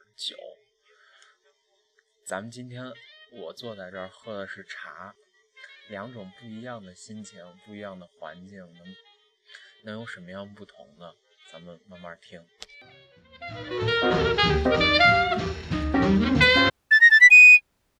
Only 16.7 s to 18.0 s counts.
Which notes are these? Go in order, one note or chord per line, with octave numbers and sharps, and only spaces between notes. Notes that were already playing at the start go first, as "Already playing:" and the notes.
A6
A#6
A6
B6
D#7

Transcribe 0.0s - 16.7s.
酒，咱们今天我坐在这儿喝的是茶，两种不一样的心情，不一样的环境，能能有什么样不同呢？咱们慢慢听。